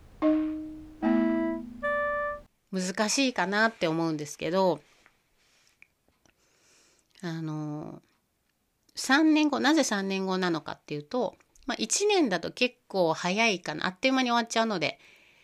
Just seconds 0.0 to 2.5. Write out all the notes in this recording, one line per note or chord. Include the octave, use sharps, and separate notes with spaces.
D#4 D#5
A3 B3 E4
D5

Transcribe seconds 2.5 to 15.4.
難しいかなって思うんですけど、あの、3年後、なぜ3年後なのかっていうと、まあ1年だと結構早いかな、あっという間に終わっちゃうので、